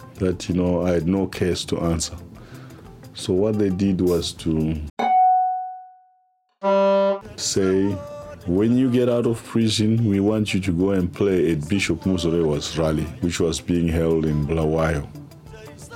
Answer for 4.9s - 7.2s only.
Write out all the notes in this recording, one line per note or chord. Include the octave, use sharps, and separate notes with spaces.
F#5
G3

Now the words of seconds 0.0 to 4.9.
that, you know, I had no case to answer. So, what they did was to